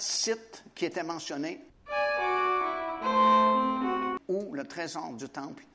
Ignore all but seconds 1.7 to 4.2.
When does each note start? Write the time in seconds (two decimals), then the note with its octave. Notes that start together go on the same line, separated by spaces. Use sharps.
1.88 D5 G#5
2.19 F#4 D6
2.63 E4
3.01 A3 C5
3.52 C4
3.83 F#4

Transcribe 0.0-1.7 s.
sites qui étaient mentionnés